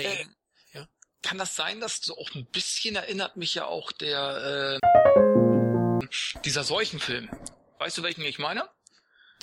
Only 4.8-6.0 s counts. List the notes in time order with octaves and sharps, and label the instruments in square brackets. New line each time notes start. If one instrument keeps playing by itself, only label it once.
[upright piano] F5
D#5
C#5
G#3 C5
A#2
A#2
F3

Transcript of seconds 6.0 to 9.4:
äh, dieser Seuchenfilm? Weißt du, welchen ich meine?